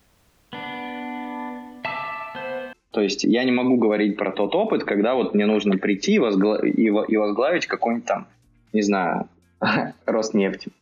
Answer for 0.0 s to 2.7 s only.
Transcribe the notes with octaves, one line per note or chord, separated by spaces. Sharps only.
B3 D4
E5 A5 D6 E6
B3 C5